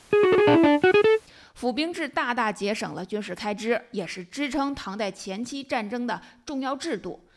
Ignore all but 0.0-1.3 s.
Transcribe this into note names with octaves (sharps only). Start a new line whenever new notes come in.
G#4
F#4
A4
G#4
D4
E4
D4
F#4
G#4
A4